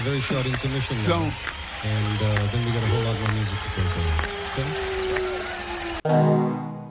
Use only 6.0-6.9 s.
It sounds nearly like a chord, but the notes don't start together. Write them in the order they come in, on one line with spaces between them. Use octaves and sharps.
D#3 B2 G#3